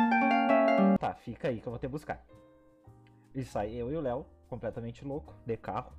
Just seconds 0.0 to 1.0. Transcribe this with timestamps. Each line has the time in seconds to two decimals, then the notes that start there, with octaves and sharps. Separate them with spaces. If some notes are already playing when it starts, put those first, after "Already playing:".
Already playing: A#3 A5
0.11 G5
0.21 C#4
0.31 F5
0.49 C#4 E5
0.68 F5
0.77 G3